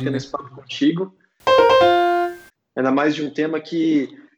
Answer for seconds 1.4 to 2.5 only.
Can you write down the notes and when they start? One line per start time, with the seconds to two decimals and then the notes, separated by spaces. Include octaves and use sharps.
1.47 C5
1.58 A#4
1.69 C5
1.81 F4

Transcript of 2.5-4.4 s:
Ainda mais de um tema que